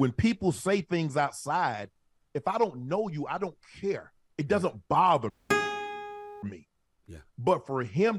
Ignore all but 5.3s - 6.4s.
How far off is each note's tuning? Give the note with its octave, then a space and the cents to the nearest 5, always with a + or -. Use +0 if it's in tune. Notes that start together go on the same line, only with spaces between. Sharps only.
G#4 -10